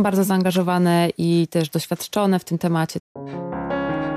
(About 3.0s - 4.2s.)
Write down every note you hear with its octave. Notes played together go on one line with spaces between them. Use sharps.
C#3
F3
C#2
C#4
D#3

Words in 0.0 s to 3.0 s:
bardzo zaangażowane i też doświadczone w tym temacie,